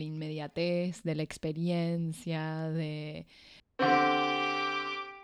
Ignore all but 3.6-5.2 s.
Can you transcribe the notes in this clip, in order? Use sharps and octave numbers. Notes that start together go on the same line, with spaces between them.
D3 C4 G4 D6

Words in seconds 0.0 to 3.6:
la inmediatez, de la experiencia, de